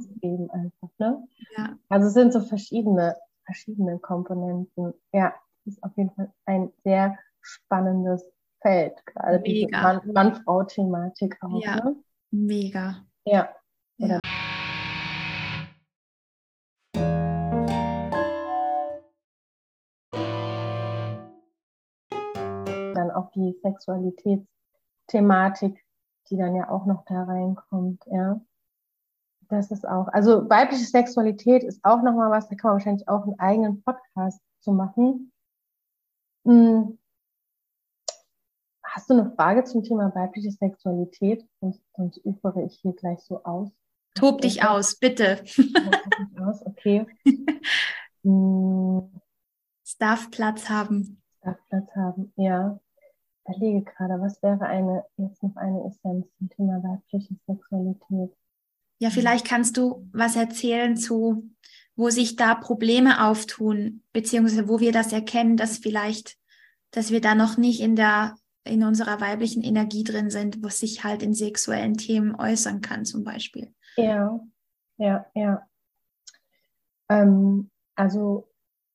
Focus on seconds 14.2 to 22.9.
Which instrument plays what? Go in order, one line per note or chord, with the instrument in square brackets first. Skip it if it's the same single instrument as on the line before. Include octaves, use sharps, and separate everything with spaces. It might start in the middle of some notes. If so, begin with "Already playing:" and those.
[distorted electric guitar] D#3 F#3
[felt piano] E2 D5 [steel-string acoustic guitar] G#3 [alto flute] F5
[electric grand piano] A#3
[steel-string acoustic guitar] G3 A#3 [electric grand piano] G5 A#5
[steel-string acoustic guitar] D4 [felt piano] E4 D5 [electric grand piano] A5 C6 G#6
[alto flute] F#5
[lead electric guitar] A2 [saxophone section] F3 D5 [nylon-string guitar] E4 F#4 [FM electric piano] B4
[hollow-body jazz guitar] G#4
G2
G3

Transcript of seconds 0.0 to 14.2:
hinzugeben einfach. Ne? Ja. Also es sind so verschiedene, verschiedene Komponenten. Ja, ist auf jeden Fall ein sehr spannendes Feld, gerade mega. diese Mann-Frau-Thematik auch. Ja, ne? mega. Ja, oder ja.